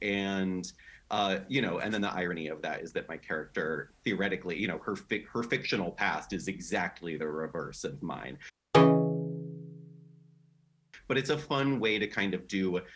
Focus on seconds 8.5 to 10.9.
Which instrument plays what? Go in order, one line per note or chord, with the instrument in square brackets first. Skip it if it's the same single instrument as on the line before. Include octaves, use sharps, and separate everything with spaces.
[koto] C#3 E3 C#4 D#5